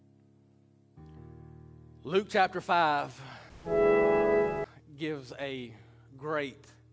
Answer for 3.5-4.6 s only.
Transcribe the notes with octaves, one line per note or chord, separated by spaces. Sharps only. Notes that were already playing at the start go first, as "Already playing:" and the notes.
D2 E3 G3 G#4 E5 G#5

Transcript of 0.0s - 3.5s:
Luke chapter 5